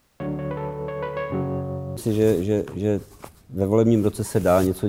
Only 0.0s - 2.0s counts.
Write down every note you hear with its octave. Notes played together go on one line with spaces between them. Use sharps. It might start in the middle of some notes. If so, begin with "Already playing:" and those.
D2 D3 F#3 C#5
C#5
B4
A4
C#5
B4
C#5
F#2 C#3 F#3